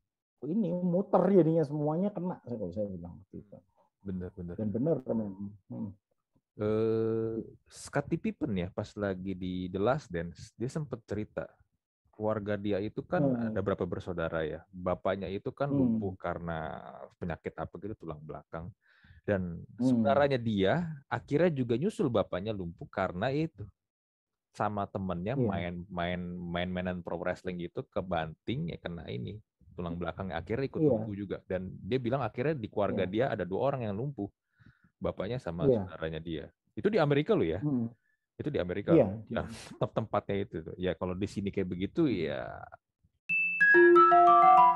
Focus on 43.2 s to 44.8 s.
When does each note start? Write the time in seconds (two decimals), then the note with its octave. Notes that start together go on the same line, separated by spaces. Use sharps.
43.29 E7
43.61 G#6
43.74 F4
43.96 E6
44.11 F5
44.27 D6
44.42 F#5
44.57 B5